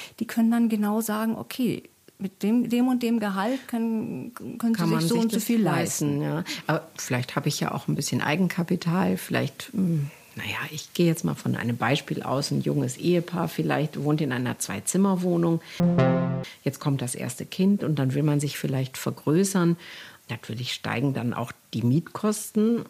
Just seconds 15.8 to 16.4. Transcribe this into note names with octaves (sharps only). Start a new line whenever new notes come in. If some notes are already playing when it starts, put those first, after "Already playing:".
Already playing: C3 F3
C3